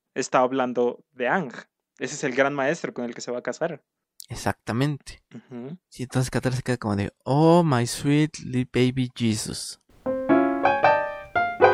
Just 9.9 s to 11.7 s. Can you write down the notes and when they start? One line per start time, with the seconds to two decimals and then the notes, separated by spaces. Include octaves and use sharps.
10.06 C4
10.29 C#4 E4 F4
10.63 C#5 G5 G#5
10.83 D5 D#5 G5 A5
11.36 F5
11.60 F#4 G#4 B4 C5 G5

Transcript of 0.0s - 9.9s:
está hablando de Ang. Ese es el gran maestro con el que se va a casar. Exactamente. Y entonces Katara se queda como de Oh my sweet little baby Jesus.